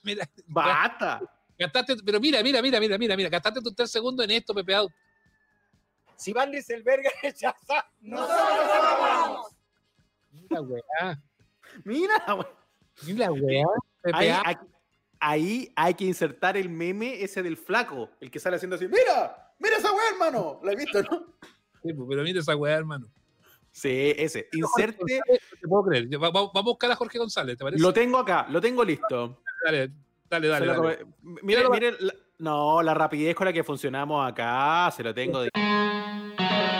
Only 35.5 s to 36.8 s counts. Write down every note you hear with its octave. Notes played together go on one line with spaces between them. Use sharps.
G#3
F#3
G#3
F#3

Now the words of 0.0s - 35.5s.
Mira. Bata. Gastaste, pero mira, mira, mira, mira, mira, mira. Gastaste tus tres segundos en esto, Pepe out. Si Van Rieselberg rechaza. Mira, weá. Mira, güey. Mira, weá. Pepe ahí, out. hay, ahí hay que insertar el meme ese del flaco, el que sale haciendo así. ¡Mira! ¡Mira esa weá, hermano! ¿Lo has visto, no? Sí, pues, pero mira esa weá, hermano. Sí, ese. Inserte. No te puedo creer. Vamos a buscar a Jorge González, ¿te parece? Lo tengo acá, lo tengo listo. Dale, dale, dale. Dale. come- Mire, mire, la- no, la rapidez con la que funcionamos acá, se lo tengo de